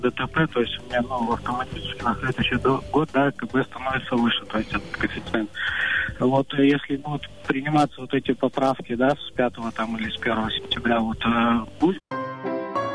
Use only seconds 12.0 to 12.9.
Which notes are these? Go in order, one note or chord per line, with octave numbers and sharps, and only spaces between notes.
C3 C5 C6
G3 C4 E4
A#2 C#5 C#6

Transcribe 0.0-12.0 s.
ДТП, то есть у меня ну, автоматически на следующий год да, КБ становится выше, то есть этот коэффициент. Вот э, если будут приниматься вот эти поправки, да, с 5 там или с 1 сентября, вот э,